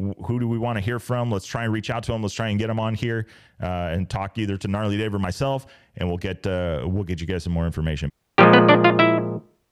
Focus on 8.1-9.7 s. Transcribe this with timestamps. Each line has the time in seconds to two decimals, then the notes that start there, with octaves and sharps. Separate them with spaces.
8.38 A#2 F3 G3 G#3 G4
8.53 B3 B4
8.69 D4 D5
8.84 F4 F5
8.99 E4 E5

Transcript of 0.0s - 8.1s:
Who do we want to hear from? Let's try and reach out to them. Let's try and get them on here uh, and talk either to Gnarly Dave or myself and we'll get uh, we'll get you guys some more information.